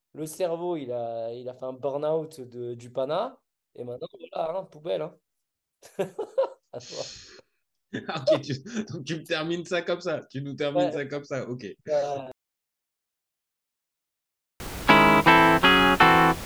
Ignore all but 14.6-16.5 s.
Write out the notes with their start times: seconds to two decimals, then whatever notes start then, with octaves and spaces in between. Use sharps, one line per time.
14.89 D#3 G#3 C#4 E4
15.26 E3 C4 E4 A4
15.63 F#3 C#4 G#4
16.00 E3 C4 F#4 A4